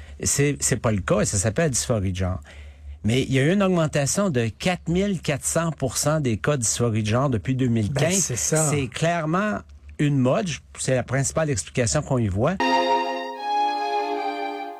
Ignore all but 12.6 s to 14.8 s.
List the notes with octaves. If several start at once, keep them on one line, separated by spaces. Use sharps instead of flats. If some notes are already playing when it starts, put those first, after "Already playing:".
Already playing: C4 F4 G#4 A#5
D4 F4 G#4 G#5
G5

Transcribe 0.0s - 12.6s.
c'est pas le cas et ça s'appelle dysphorie de genre. Mais il y a eu une augmentation de 4400% des cas dysphorie de genre depuis 2015. Ben, c'est ça. C'est clairement une mode. C'est la principale explication qu'on y voit.